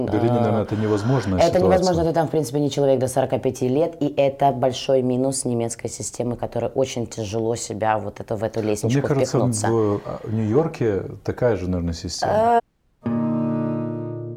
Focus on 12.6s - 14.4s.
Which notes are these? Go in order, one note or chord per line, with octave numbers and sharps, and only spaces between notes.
A#2 D3 D#4